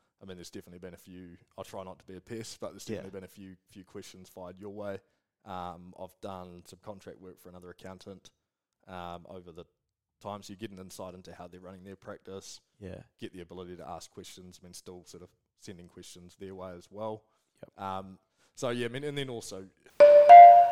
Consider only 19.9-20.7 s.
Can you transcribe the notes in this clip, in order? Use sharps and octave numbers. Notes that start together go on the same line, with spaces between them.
D5
F5